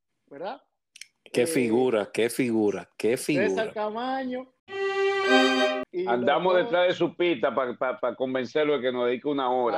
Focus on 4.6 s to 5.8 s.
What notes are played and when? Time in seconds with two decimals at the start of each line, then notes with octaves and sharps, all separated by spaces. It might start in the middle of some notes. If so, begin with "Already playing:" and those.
4.72 G4
5.26 C4 D#5 G6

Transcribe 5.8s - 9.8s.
Y Andamos detrás de su pista para convencerlo de que nos dedique una hora.